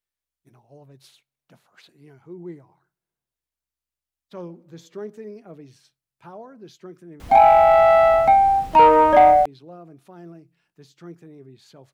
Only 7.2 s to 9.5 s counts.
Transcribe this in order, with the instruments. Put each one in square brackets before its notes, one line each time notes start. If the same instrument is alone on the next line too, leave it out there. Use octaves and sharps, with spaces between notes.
[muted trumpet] E5 [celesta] G5 G#5
[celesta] G5
[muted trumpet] D#4 [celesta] A#4 A#5
[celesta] D5 F#5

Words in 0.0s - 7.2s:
in all of its diversity, you know, who we are. So the strengthening of his power, the strengthening of